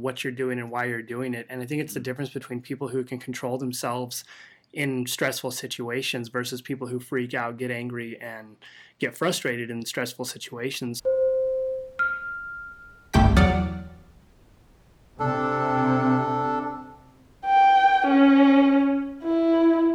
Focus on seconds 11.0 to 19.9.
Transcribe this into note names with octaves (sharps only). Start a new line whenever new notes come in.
C5
F6
G1 C2 A3 G4 G5 B6
E2 F#3 D5 F#5 D#6 F6
C3 D4 A4
G5
C#4
E4